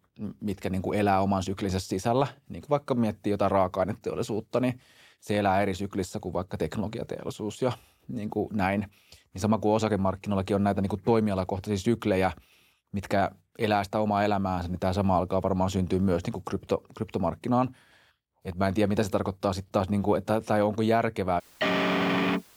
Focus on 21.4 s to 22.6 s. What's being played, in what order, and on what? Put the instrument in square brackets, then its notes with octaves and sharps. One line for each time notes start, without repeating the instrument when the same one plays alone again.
[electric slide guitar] F#3 A3 C#4 G4 D#5